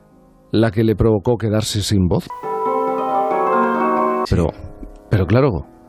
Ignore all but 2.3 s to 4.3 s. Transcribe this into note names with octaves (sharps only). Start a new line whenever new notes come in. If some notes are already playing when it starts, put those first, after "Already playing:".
Already playing: B4
G3 A4
C4 A4
G3
D#5
G3
D5
F#3 C#5
C5
A#3
C5
D#4
F#4
F#3